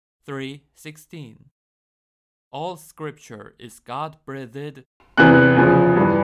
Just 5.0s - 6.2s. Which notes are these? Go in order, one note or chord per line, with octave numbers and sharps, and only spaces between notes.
E2 C3 E3 F#6
E2 C#3 F3
G2 E3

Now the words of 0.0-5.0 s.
3:16. All scripture is God breathed